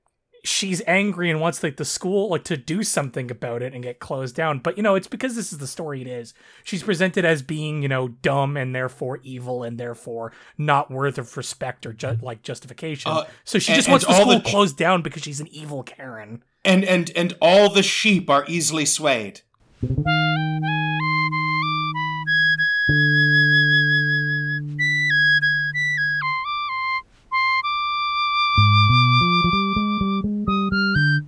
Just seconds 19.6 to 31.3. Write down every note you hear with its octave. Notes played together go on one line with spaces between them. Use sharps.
B2
C3
D3
D#3 F5
G5
G5
G#5
C6
C6
D6
B5
G#6
G#6
D3
B6
G#6
G#6
B6
G#6
C6
D6
C6
C6
D6
G#2
B2
F3
F3
G3
G#3
G3
G#3
G3 D#6
G3 F6
D3 G6